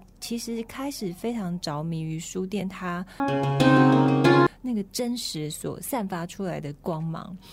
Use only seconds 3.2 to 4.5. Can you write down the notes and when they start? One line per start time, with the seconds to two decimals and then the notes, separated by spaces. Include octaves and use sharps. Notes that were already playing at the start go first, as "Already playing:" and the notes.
Already playing: C#4
3.28 C#3
3.43 C#3
3.60 C#3 C4 D#4
3.76 F#3
3.92 A#3
4.08 A#3
4.24 C#3 C#4 F4